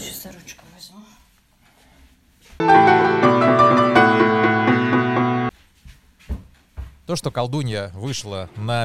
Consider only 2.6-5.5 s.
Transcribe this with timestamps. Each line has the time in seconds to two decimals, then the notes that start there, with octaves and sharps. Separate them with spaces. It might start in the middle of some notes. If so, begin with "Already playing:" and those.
Already playing: E3 A4 A5
2.68 G4 G5
2.74 A2
2.87 F#4 F#5
2.99 A2
3.04 G4 G5
3.23 B2 D5 D6
3.41 E5 E6
3.48 B2
3.59 D5 D6
3.71 B2
3.77 D5 D6
3.95 A2 F#5 F#6
4.20 A2
4.43 A2
4.67 B2
4.93 B2
5.16 B2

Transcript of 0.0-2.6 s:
сейчас ручку возьму.